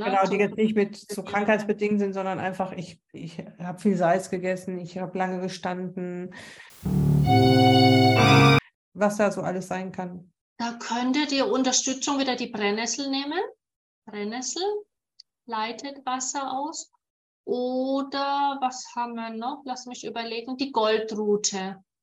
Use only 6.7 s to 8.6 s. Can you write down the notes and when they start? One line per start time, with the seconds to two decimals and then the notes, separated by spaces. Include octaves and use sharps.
6.84 D2 D3 F#3
7.26 A2 C3 F#5
8.16 C#2 A#3 D6 D#6 E7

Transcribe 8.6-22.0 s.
was da so alles sein kann. Da könntet ihr Unterstützung wieder die Brennnessel nehmen. Brennnessel leitet Wasser aus. Oder was haben wir noch? Lass mich überlegen. Die Goldrute